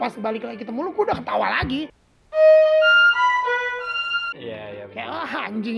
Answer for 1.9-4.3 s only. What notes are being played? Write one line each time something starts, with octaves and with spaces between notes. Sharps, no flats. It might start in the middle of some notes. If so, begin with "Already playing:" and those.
D#5
F6
B5
B4
F6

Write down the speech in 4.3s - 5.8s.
Iya iya. kayak ah anjing